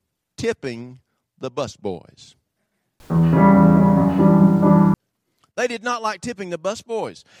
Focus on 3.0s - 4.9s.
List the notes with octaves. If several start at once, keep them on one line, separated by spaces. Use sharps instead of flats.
E2
C#3 G3
E2
C#3 G3
F#2
E3 G3 D4
F#2
E3 G3 D4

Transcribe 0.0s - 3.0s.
tipping the bus boys.